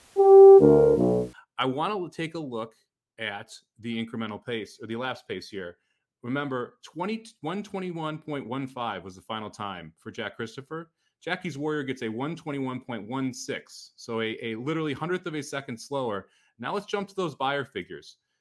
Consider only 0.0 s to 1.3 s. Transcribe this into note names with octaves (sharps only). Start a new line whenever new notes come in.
G4
D2 A#4
B1